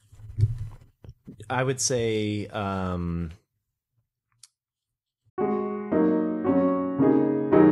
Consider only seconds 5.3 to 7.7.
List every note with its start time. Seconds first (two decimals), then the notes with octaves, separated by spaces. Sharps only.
5.38 G#3 F#4
5.92 F#3 A#3 D#4
6.44 F#3 C#4 F#4
6.98 C#3 A#3 D#4 G#4
7.52 D#3 F#3 D#4 G#4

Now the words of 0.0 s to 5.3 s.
I would say um,